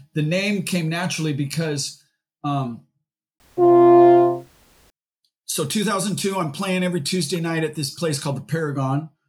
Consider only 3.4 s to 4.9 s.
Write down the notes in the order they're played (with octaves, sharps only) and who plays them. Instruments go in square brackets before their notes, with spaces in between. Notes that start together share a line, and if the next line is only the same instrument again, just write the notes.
[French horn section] C3 F4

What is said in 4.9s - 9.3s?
so 2002 i'm playing every tuesday night at this place called the paragon